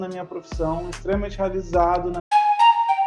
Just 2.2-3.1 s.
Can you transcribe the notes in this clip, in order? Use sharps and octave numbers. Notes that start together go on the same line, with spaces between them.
G#5
A#5
G5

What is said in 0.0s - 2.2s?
na minha profissão, extremamente realizado na